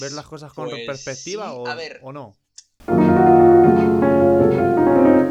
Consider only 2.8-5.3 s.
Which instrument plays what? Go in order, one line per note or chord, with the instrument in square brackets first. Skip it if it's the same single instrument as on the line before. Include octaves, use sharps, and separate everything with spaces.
[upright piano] F#2 D#3 A#3 F4
D#4
F4
F#4
F4
F4
F#4
F#2 C#3 F#3 A3 F4
C#4
F4
C#2 C3 F#3 A4
F4
D#4
C#4
C4
D#4